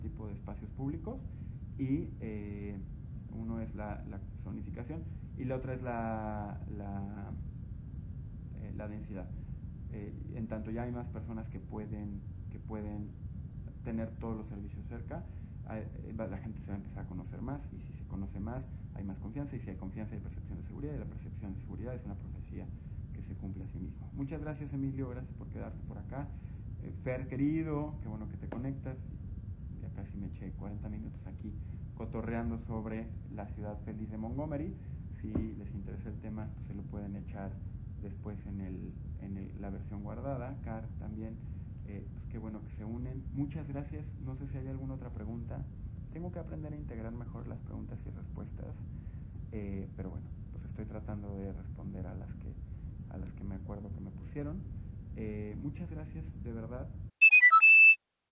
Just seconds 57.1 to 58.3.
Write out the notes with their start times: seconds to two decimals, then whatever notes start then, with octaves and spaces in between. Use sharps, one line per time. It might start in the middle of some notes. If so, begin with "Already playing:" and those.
57.22 E7
57.32 D#7
57.42 B6
57.52 E6
57.62 E7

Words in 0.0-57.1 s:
tipo de espacios públicos. Y eh, uno es la, zonificación y la otra es la, la, eh, la densidad. Eh, en tanto ya hay más personas que pueden, que pueden tener todos los servicios cerca, la gente se va a empezar a conocer más y si se conoce más hay más confianza y si hay confianza hay percepción de seguridad y la percepción de seguridad es una profecía que se cumple a sí mismo. Muchas gracias Emilio, gracias por quedarte por acá. Fer querido, qué bueno que te conectas, ya casi me eché 40 minutos aquí cotorreando sobre la ciudad feliz de Montgomery. Si les interesa el tema, pues se lo pueden echar después en, el, en la versión guardada. Car también, eh, pues qué bueno que se unen. Muchas gracias. No sé si hay alguna otra pregunta. Tengo que aprender a integrar mejor las preguntas y respuestas, eh, pero bueno, pues estoy tratando de responder a las que, a las que me acuerdo que me pusieron. Eh, muchas gracias, de verdad.